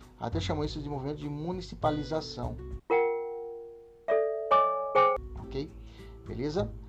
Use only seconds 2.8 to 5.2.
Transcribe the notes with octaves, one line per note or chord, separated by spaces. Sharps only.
F4 A#4 F#5 G5
A4 D5 E5
C#5 D#5 G#5 D6
G#4 C5 G5 G#5 D6